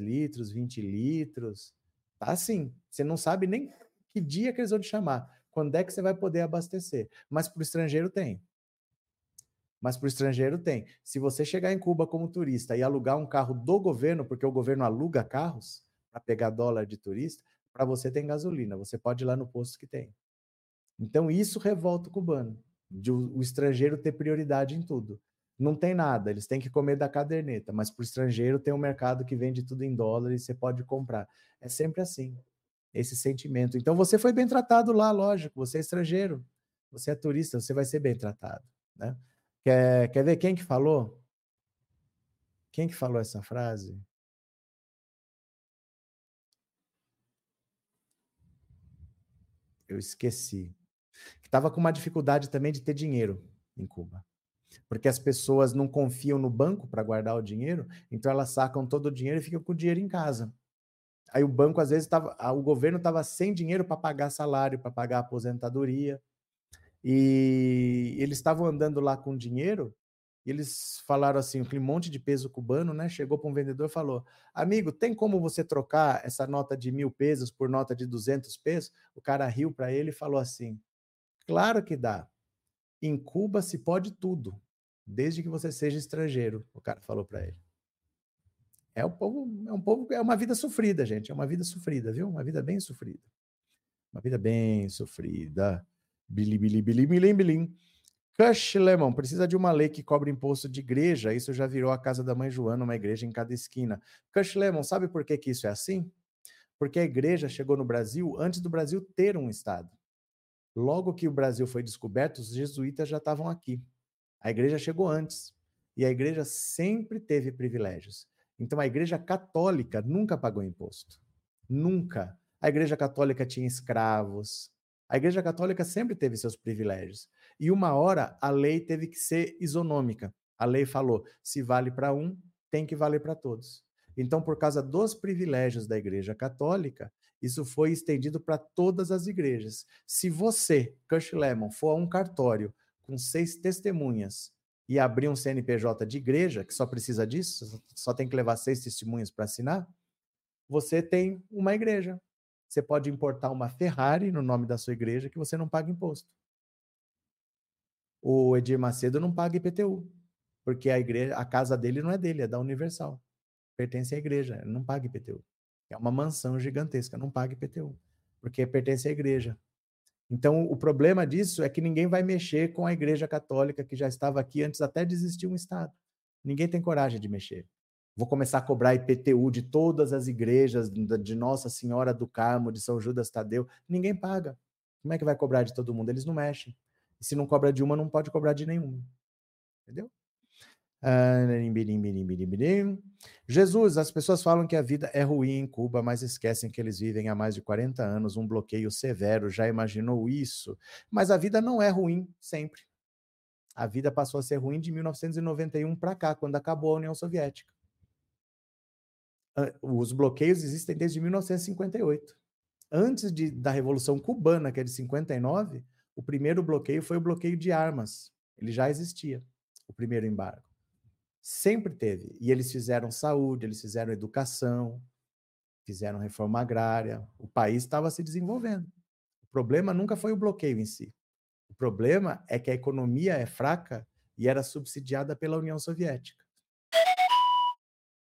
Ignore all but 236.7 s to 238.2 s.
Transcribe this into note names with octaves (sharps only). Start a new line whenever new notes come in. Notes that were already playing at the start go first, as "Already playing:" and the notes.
E5
F#5
F#5
B5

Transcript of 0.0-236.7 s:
litros, 20 litros. Tá assim. Você não sabe nem que dia que eles vão te chamar. Quando é que você vai poder abastecer? Mas para o estrangeiro tem. mas para o estrangeiro tem. Se você chegar em Cuba como turista e alugar um carro do governo, porque o governo aluga carros para pegar dólar de turista, para você tem gasolina, você pode ir lá no posto que tem. Então isso revolta o cubano, de o, o estrangeiro ter prioridade em tudo. Não tem nada, eles têm que comer da caderneta, mas para o estrangeiro tem um mercado que vende tudo em dólar e você pode comprar. É sempre assim, esse sentimento. Então você foi bem tratado lá, lógico, você é estrangeiro, você é turista, você vai ser bem tratado. Né? Quer, quer ver quem que falou? Quem que falou essa frase? Eu esqueci. Que estava com uma dificuldade também de ter dinheiro em Cuba porque as pessoas não confiam no banco para guardar o dinheiro, então elas sacam todo o dinheiro e ficam com o dinheiro em casa. Aí o banco, às vezes, tava, o governo estava sem dinheiro para pagar salário, para pagar aposentadoria, e eles estavam andando lá com dinheiro, e eles falaram assim, aquele monte de peso cubano, né? Chegou para um vendedor e falou: Amigo, tem como você trocar essa nota de mil pesos por nota de 200 pesos? O cara riu para ele e falou assim: Claro que dá. Em Cuba se pode tudo, desde que você seja estrangeiro, o cara falou para ele. É um povo, é um povo, é uma vida sofrida, gente, é uma vida sofrida, viu? Uma vida bem sofrida. Uma vida bem sofrida. Bili, bili, bili, bilim, bilim. Cush Lemon, precisa de uma lei que cobre imposto de igreja. Isso já virou a casa da mãe Joana, uma igreja em cada esquina. Cush Lemon, sabe por que, que isso é assim? Porque a igreja chegou no Brasil antes do Brasil ter um Estado. Logo que o Brasil foi descoberto, os jesuítas já estavam aqui. A igreja chegou antes. E a igreja sempre teve privilégios. Então a igreja católica nunca pagou imposto. Nunca. A igreja católica tinha escravos. A igreja católica sempre teve seus privilégios. E uma hora a lei teve que ser isonômica. A lei falou: se vale para um, tem que valer para todos. Então, por causa dos privilégios da Igreja Católica, isso foi estendido para todas as igrejas. Se você, Cush Lemon, for a um cartório com seis testemunhas e abrir um CNPJ de igreja, que só precisa disso, só tem que levar seis testemunhas para assinar, você tem uma igreja. Você pode importar uma Ferrari no nome da sua igreja que você não paga imposto. O Edir Macedo não paga IPTU, porque a igreja, a casa dele não é dele, é da Universal pertence à igreja, não paga IPTU. É uma mansão gigantesca, não paga IPTU, porque pertence à igreja. Então, o problema disso é que ninguém vai mexer com a igreja católica que já estava aqui antes até de existir um Estado. Ninguém tem coragem de mexer. Vou começar a cobrar IPTU de todas as igrejas, de Nossa Senhora do Carmo, de São Judas Tadeu. Ninguém paga. Como é que vai cobrar de todo mundo? Eles não mexem. Se não cobra de uma, não pode cobrar de nenhuma. Entendeu? Jesus, as pessoas falam que a vida é ruim em Cuba, mas esquecem que eles vivem há mais de 40 anos um bloqueio severo. Já imaginou isso? Mas a vida não é ruim sempre. A vida passou a ser ruim de 1991 para cá, quando acabou a União Soviética. Os bloqueios existem desde 1958. Antes de, da Revolução Cubana, que é de 59, o primeiro bloqueio foi o bloqueio de armas. Ele já existia, o primeiro embargo. Sempre teve. E eles fizeram saúde, eles fizeram educação, fizeram reforma agrária. O país estava se desenvolvendo. O problema nunca foi o bloqueio em si. O problema é que a economia é fraca e era subsidiada pela União Soviética.